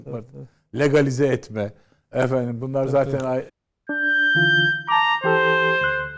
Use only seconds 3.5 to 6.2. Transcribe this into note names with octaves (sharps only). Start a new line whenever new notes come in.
D4 G6
D3 E3 F4
A5 A#5 D6
E3 G4 A4 C5
D2 F#6